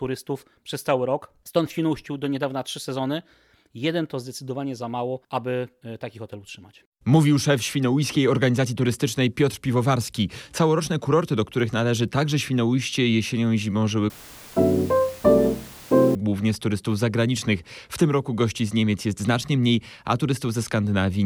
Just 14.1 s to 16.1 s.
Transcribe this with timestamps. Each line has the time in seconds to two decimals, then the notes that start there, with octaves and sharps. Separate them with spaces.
14.56 F#2 D3 F#3 B3 E5
14.90 C5
15.24 C2 C3 F#3 A3 D5
15.91 C3 F#3 A3 C4 E4 C5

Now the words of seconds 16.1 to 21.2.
głównie z turystów zagranicznych. W tym roku gości z Niemiec jest znacznie mniej, a turystów ze Skandynawii